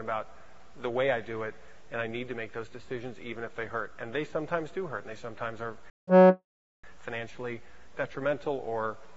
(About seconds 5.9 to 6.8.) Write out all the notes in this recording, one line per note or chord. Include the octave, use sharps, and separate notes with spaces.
F#3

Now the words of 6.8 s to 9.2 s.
financially detrimental or,